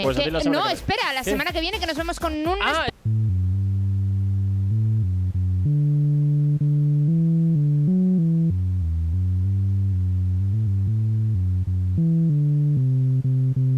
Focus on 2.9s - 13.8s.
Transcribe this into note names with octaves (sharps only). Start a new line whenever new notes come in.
A2
F#2
G2
A2
F#2
F#2
D3
D3
E3
D3
F#3
E3
F#2
E2
F#2
G2
F#2
G2
A2
G2
A2
F#2
F#2
E3
D3
C3
C3
C3